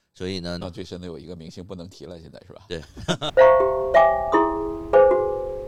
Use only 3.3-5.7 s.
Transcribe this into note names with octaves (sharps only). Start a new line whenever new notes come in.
C5 E5 F5 A5 A#5 C#6
G4
C#5 E5 G5 G#5 D6
E4 G#4 C6 D#6
G#4 B4 C5 G#5 D6
F#4